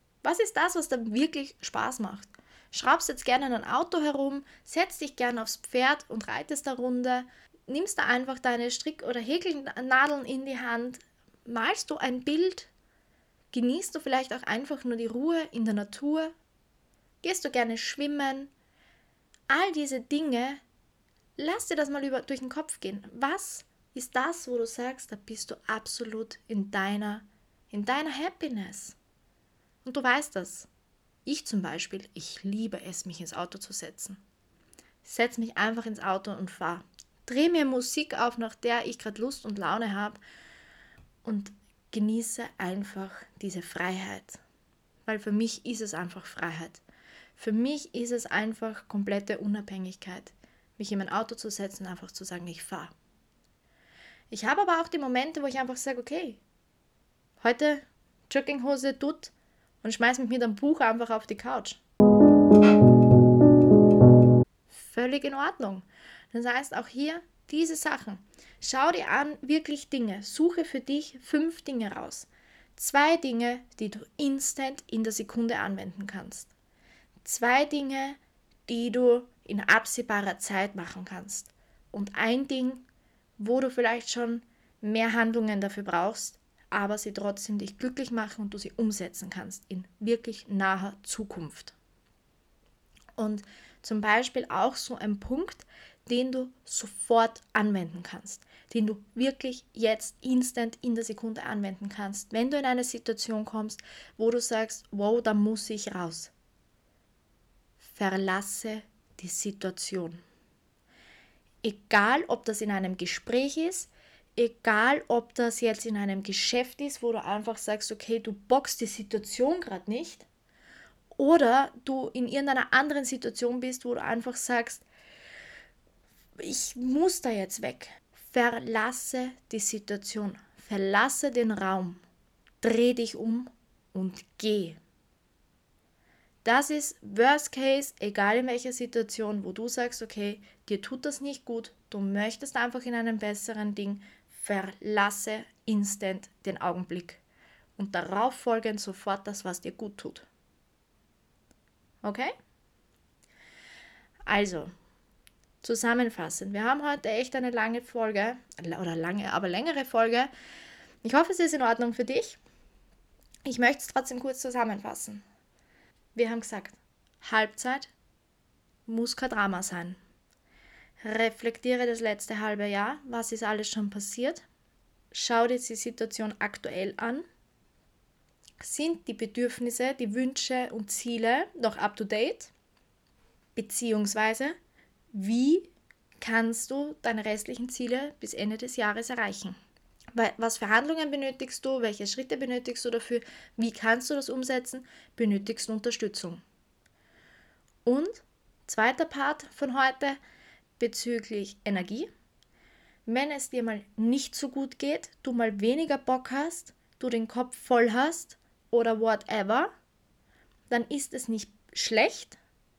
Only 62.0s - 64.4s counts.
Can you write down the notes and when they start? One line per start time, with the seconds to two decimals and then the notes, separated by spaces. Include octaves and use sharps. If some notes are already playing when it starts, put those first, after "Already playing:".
Already playing: G#3 B3
62.20 D4
62.51 G#3
62.81 B2
63.11 B2
63.41 D4
63.71 G#3
64.01 B2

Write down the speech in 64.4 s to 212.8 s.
Völlig in Ordnung. Das heißt, auch hier diese Sachen. Schau dir an, wirklich Dinge. Suche für dich fünf Dinge raus. Zwei Dinge, die du instant in der Sekunde anwenden kannst. Zwei Dinge, die du in absehbarer Zeit machen kannst. Und ein Ding, wo du vielleicht schon mehr Handlungen dafür brauchst, aber sie trotzdem dich glücklich machen und du sie umsetzen kannst in wirklich naher Zukunft. Und zum Beispiel auch so ein Punkt, den du sofort anwenden kannst, den du wirklich jetzt instant in der Sekunde anwenden kannst, wenn du in eine Situation kommst, wo du sagst, wow, da muss ich raus. Verlasse die Situation. Egal, ob das in einem Gespräch ist, egal, ob das jetzt in einem Geschäft ist, wo du einfach sagst, okay, du bockst die Situation gerade nicht, oder du in irgendeiner anderen Situation bist, wo du einfach sagst, ich muss da jetzt weg. Verlasse die Situation, verlasse den Raum, dreh dich um und geh. Das ist Worst Case, egal in welcher Situation, wo du sagst, okay, dir tut das nicht gut, du möchtest einfach in einem besseren Ding, verlasse instant den Augenblick und darauf folgend sofort das, was dir gut tut. Okay? Also, zusammenfassend. Wir haben heute echt eine lange Folge, oder lange, aber längere Folge. Ich hoffe, es ist in Ordnung für dich. Ich möchte es trotzdem kurz zusammenfassen. Wir haben gesagt, Halbzeit muss kein Drama sein. Reflektiere das letzte halbe Jahr, was ist alles schon passiert. Schau dir die Situation aktuell an sind die Bedürfnisse, die Wünsche und Ziele noch up-to-date? Beziehungsweise, wie kannst du deine restlichen Ziele bis Ende des Jahres erreichen? Was für Handlungen benötigst du? Welche Schritte benötigst du dafür? Wie kannst du das umsetzen? Benötigst du Unterstützung? Und zweiter Part von heute bezüglich Energie. Wenn es dir mal nicht so gut geht, du mal weniger Bock hast, du den Kopf voll hast, oder whatever, dann ist es nicht schlecht,